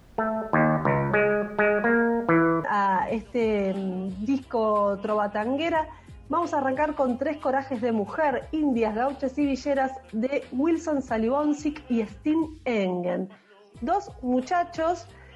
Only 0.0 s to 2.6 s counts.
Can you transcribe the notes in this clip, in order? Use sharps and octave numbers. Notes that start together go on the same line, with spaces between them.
A3
D#2
C#2
G#3
G#3
A#3
E3